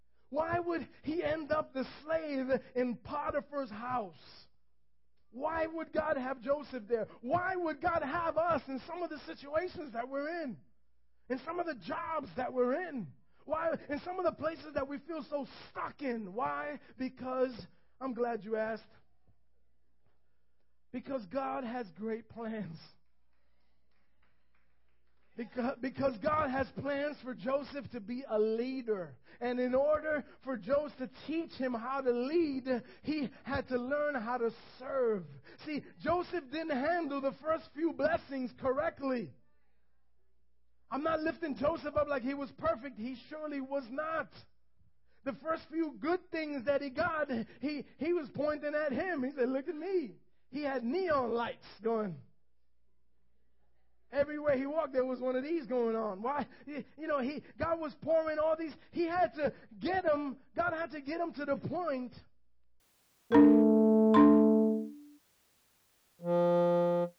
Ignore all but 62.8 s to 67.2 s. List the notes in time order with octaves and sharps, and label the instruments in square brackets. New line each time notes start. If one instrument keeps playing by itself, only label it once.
[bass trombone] A3 [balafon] D4 A#4
[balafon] D4 C6
[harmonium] F3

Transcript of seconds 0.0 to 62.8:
Why would he end up the slave in Potiphar's house? Why would God have Joseph there? Why would God have us in some of the situations that we're in? In some of the jobs that we're in? Why? In some of the places that we feel so stuck in? Why? Because, I'm glad you asked. Because God has great plans. Because, God has plans for Joseph to be a leader. And in order for Joseph to teach him how to lead, he had to learn how to serve. See, Joseph didn't handle the first few blessings correctly. I'm not lifting Joseph up like he was perfect. He surely was not. The first few good things that he got, he, he was pointing at him. He said, Look at me. He had neon lights going. Everywhere he walked, there was one of these going on. Why? You know, he, God was pouring all these. He had to get him, God had to get him to the point